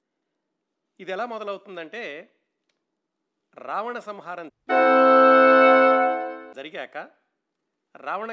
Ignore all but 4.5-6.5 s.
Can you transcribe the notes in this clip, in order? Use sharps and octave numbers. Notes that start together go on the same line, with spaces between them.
C4 E4 A4 C5 F#5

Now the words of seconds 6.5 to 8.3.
జరిగాక రావణ